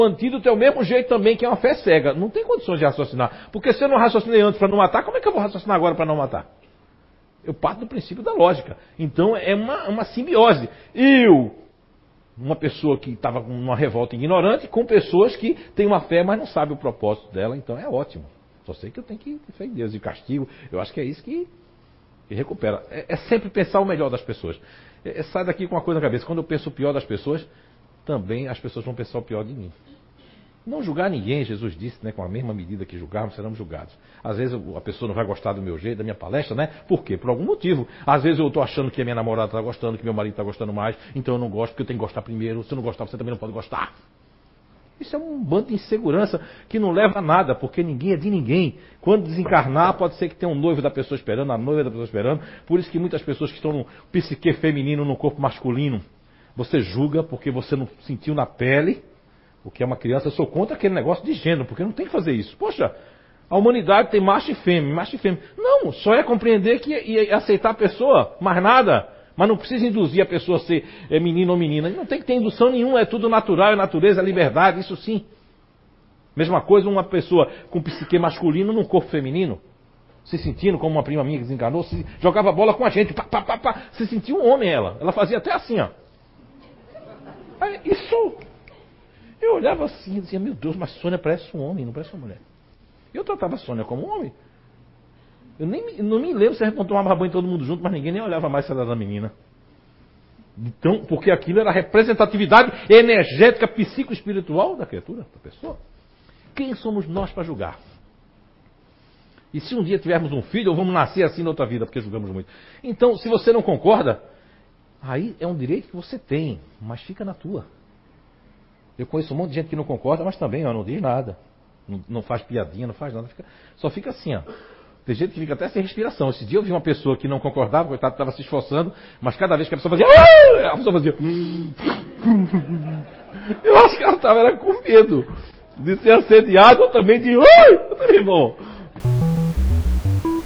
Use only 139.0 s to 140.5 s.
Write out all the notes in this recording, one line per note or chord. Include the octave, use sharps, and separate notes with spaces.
B2
E3
E3
C2
E2
B1
G2
E4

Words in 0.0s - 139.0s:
antídoto é o mesmo jeito também, que é uma fé cega. Não tem condições de raciocinar. Porque se eu não raciocinei antes para não matar, como é que eu vou raciocinar agora para não matar? Eu parto do princípio da lógica. Então é uma, uma simbiose. Eu uma pessoa que estava com uma revolta ignorante com pessoas que têm uma fé, mas não sabem o propósito dela, então é ótimo. Só sei que eu tenho que fé em Deus e castigo. Eu acho que é isso que, que recupera. É, é, sempre pensar o melhor das pessoas. É, é, sai daqui com uma coisa na cabeça. Quando eu penso o pior das pessoas, também as pessoas vão pensar o pior de mim. Não julgar ninguém, Jesus disse, né? Com a mesma medida que julgarmos, seremos julgados. Às vezes a pessoa não vai gostar do meu jeito, da minha palestra, né? Por quê? Por algum motivo. Às vezes eu estou achando que a minha namorada está gostando, que meu marido está gostando mais, então eu não gosto, porque eu tenho que gostar primeiro. Se eu não gostar, você também não pode gostar. Isso é um bando de insegurança que não leva a nada, porque ninguém é de ninguém. Quando desencarnar, pode ser que tenha um noivo da pessoa esperando, a noiva da pessoa esperando. Por isso que muitas pessoas que estão no psique feminino, no corpo masculino, você julga porque você não sentiu na pele o que é uma criança. Eu sou contra aquele negócio de gênero, porque não tem que fazer isso. Poxa, a humanidade tem macho e fêmea, macho e fêmea. Não, só é compreender que e aceitar a pessoa, mais nada. Mas não precisa induzir a pessoa a ser é, menino ou menina. Não tem que ter indução nenhuma, é tudo natural, é natureza, é liberdade, isso sim. Mesma coisa uma pessoa com psique masculino num corpo feminino. Se sentindo como uma prima minha que desenganou, se jogava bola com a gente, pá, pá, pá, pá, se sentia um homem ela. Ela fazia até assim, ó. Isso. Eu olhava assim e dizia, meu Deus, mas Sônia parece um homem, não parece uma mulher. Eu tratava a Sônia como um homem. Eu nem não me lembro se a gente não tomava banho todo mundo junto, mas ninguém nem olhava mais se era menina. Então, porque aquilo era a representatividade energética, psicoespiritual da criatura, da pessoa. Quem somos nós para julgar? E se um dia tivermos um filho, ou vamos nascer assim na outra vida, porque julgamos muito. Então, se você não concorda, aí é um direito que você tem, mas fica na tua. Eu conheço um monte de gente que não concorda, mas também ó, não diz nada. Não, não faz piadinha, não faz nada. Fica, só fica assim, ó. Tem gente que fica até sem respiração. Esse dia eu vi uma pessoa que não concordava, coitado, estava se esforçando, mas cada vez que a pessoa fazia. A pessoa fazia. Eu acho que ela estava com medo de ser assediada ou também de. Oi! Irmão,